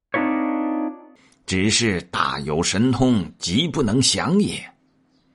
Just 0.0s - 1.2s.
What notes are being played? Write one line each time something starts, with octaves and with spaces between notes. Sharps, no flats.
C4 D4 D#4 F4 B4 C#5